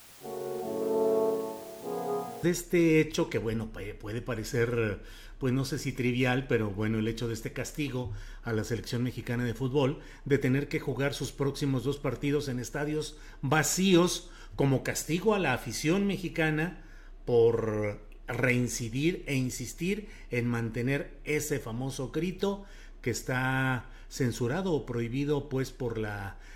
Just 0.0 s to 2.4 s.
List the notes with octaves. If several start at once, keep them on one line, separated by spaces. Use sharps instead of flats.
C#3 A3 A#3 C#4 F#4
F#2 A2 C#3 A3
A#2 C#3 F3 A#3 B3 G#4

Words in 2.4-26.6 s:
de este hecho que, bueno, puede parecer, pues no sé si trivial, pero bueno, el hecho de este castigo a la selección mexicana de fútbol, de tener que jugar sus próximos dos partidos en estadios vacíos como castigo a la afición mexicana por reincidir e insistir en mantener ese famoso grito que está censurado o prohibido pues por la